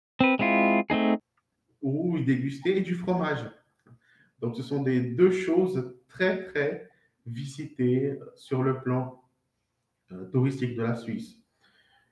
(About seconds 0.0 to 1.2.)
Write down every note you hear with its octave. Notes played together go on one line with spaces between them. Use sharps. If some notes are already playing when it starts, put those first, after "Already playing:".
C4 B4
G#3 C4 E4 F4
A3 C4 D#4 G#4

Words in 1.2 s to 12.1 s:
ou y déguster et du fromage. Donc, ce sont des deux choses très, très visitées sur le plan euh, touristique de la Suisse.